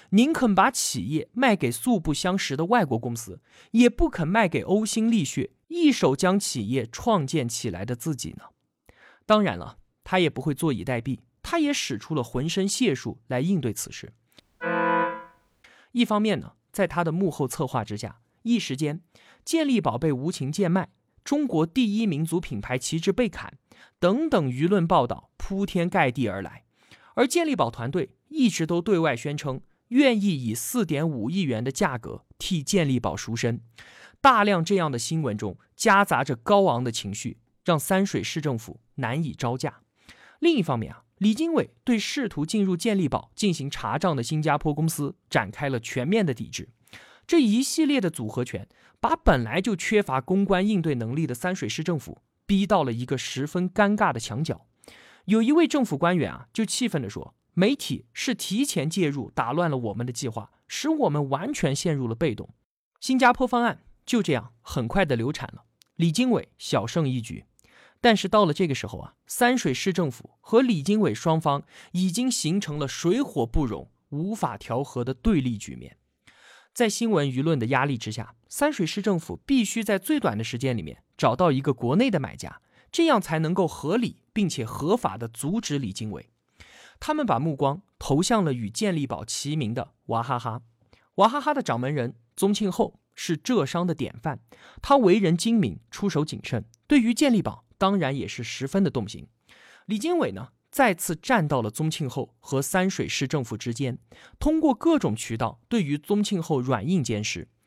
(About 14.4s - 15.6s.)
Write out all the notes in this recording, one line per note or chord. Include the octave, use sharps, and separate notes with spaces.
F3 A3 E4 B4